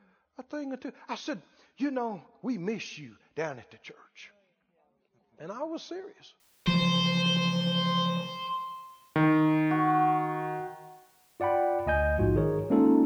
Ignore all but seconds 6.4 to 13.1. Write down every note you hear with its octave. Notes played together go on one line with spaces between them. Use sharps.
C#3 E3 F3 C5
D#3
F#4
F4 D5 F#5 G5 B5
D2 D#5 G#5 G6
A#1 G#2 F4 F#4
D#3 G#4 A#4 C#5
G#3 A#3 C#4 D#4 F4 A4